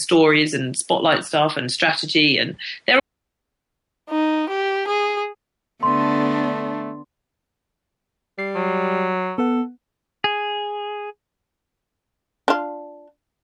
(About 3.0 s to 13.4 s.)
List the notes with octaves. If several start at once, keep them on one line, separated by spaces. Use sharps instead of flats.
D#4
G4
G#4
D3 A3 B3 D4 C6
G3 C7
F#3
B3 A4 F#5
G#4
D4 F4